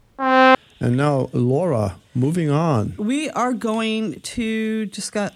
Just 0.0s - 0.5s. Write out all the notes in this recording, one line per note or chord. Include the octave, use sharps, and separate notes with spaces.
C4